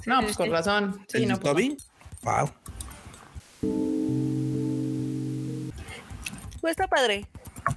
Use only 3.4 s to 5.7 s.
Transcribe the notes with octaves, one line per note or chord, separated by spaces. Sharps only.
G3 C4 D#4 A4
C3
G3 C4 D#4 A4
C3
F3 A#3 D#4 A#4